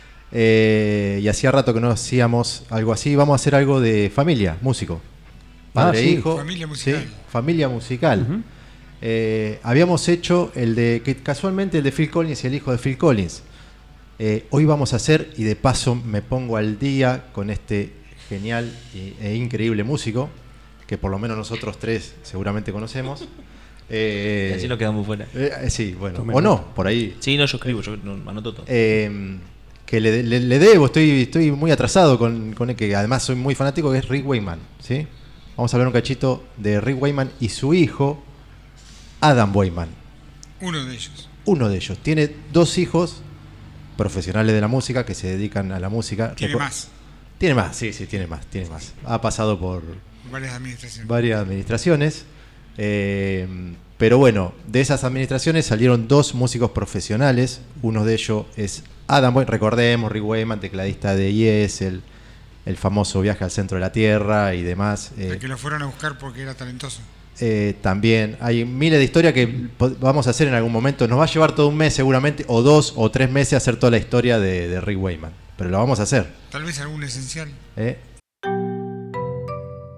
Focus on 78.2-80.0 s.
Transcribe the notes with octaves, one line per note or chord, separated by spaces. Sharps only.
A#2 F#3 B3 G4 G5
F2 C3 F3 B4 B5
D5 D6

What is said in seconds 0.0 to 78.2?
Eh, y hacía rato que no hacíamos algo así. Vamos a hacer algo de familia, músico. Padre Ah, e sí. hijo. Familia musical. Sí, familia musical. Eh, habíamos hecho el de, que casualmente el de Phil Collins y el hijo de Phil Collins. Eh, hoy vamos a hacer, y de paso me pongo al día con este genial e increíble músico, que por lo menos nosotros tres seguramente conocemos. Eh, Y así nos quedamos fuera. eh, eh, sí, bueno, o no, por ahí. Sí, no, yo escribo, yo no, anoto todo. Eh, que le, le- le debo, estoy, estoy muy atrasado con, con el que además soy muy fanático, que es Rick Wayman. ¿sí? Vamos a hablar un cachito de Rick Wayman y su hijo, Adam Wayman. Uno de ellos. Uno de ellos. Tiene dos hijos profesionales de la música que se dedican a la música. Tiene más. Tiene más, sí, sí, tiene más, tiene más. Ha pasado por Varias administraciones. varias administraciones. eh, pero bueno, de esas administraciones salieron dos músicos profesionales. Uno de ellos es Adam Wayman, recordemos, Rick Wayman, tecladista de Yes, el, el famoso viaje al centro de la Tierra y demás. eh, El que lo fueron a buscar porque era talentoso. Eh, también hay miles de historias que vamos a hacer en algún momento. Nos va a llevar todo un mes seguramente, o dos o tres meses hacer toda la historia de, de Rick Wayman. Pero lo vamos a hacer. Tal vez algún esencial. ¿eh?